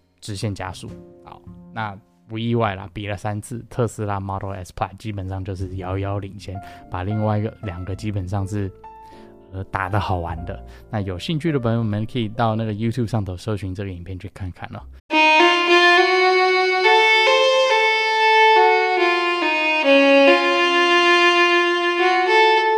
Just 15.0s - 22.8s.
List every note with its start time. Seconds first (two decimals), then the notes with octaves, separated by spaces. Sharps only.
15.11 D#4
15.40 F4
15.69 F4
15.98 F#4
16.84 A4
17.27 C5
17.70 A4
18.56 F#4
18.99 F4
19.42 D#4
19.85 C#4
20.28 F4
21.99 F#4
22.28 A4